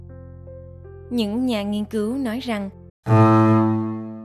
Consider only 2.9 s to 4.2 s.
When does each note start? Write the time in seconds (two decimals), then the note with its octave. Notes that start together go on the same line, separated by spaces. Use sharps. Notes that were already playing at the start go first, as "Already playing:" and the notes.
3.08 A2